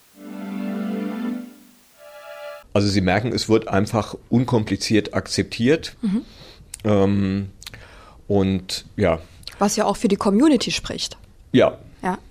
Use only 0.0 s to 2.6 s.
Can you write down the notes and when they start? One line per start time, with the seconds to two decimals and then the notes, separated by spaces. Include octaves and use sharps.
0.12 G3 A3 B3 D4 A4 F5
1.89 D5 E5 G#5 F6